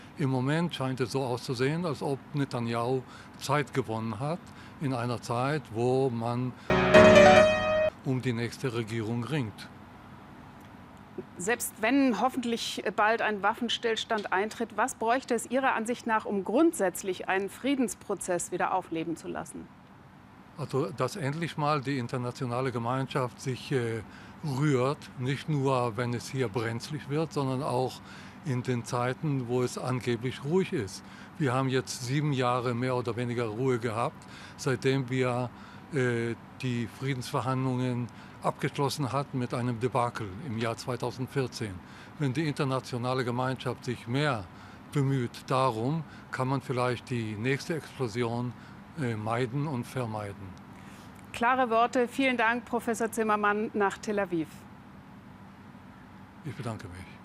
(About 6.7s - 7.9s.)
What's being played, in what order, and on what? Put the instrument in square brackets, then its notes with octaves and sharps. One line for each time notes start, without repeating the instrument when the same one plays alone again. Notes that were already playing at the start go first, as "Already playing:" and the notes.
Already playing: [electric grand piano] D2 C3 F#3 D#5
A1 G2 F#3 A3 D#5
D#5
D5
F#5
D#5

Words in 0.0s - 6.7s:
Im Moment scheint es so auszusehen, als ob Netanyahu Zeit gewonnen hat, in einer Zeit, wo man